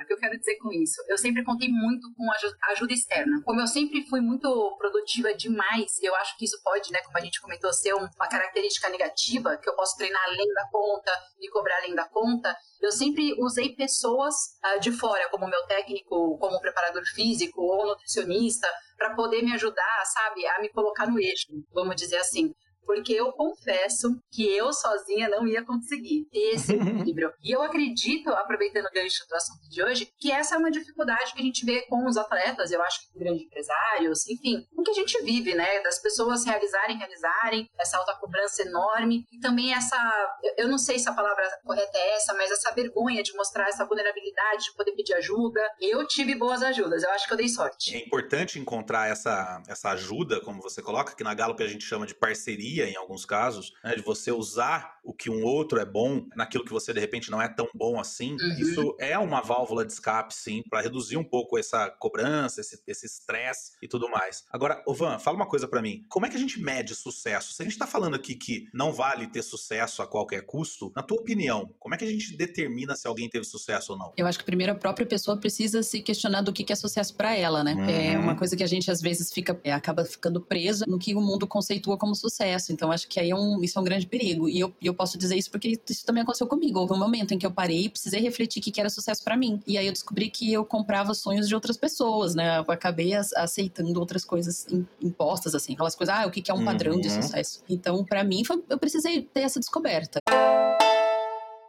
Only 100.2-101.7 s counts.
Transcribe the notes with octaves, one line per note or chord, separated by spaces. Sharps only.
A3 C4 E5
A4